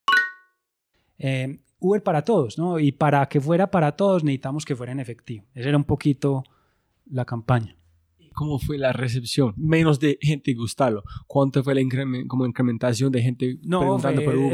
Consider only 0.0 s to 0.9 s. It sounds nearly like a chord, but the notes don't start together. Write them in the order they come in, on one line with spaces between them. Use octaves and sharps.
C#6 F#6 A#6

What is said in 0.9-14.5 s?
Eh, Uber para todos, ¿no? Y para que fuera para todos necesitamos que fuera en efectivo. Esa era un poquito la campaña. ¿Cómo fue la recepción? Menos de gente gustarlo. ¿Cuánto fue la como incrementación de gente No, preguntando fue- por Uber?